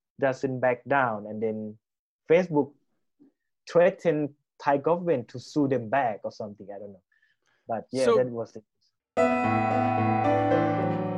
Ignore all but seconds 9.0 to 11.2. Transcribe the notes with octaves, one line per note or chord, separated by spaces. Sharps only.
B3 E5
A2
B3
A2
D4 D5
E3 C5
F#3